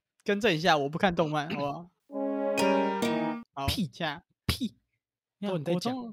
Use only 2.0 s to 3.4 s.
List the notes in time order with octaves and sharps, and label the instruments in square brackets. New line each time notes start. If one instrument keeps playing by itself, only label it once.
[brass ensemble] G#3 C#4
[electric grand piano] G3 D#7 [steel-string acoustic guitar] A#4 G5
[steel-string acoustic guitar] D#3 D#4 [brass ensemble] E3 [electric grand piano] A#3